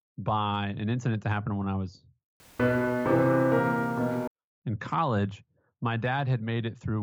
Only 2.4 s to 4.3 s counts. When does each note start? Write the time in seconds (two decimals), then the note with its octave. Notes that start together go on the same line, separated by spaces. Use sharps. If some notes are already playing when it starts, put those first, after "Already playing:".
2.59 B2 B4
3.06 C3 E3
3.52 A#2 A#4
3.97 B2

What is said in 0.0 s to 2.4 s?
by an incident that happened when I was